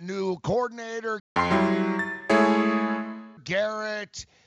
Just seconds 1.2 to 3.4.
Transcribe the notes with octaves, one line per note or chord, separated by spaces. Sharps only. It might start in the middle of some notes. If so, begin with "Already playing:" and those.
F2 G5 C6 C7
F#3 G3 E4
A6
G#3 A3 E4 G#4 C#5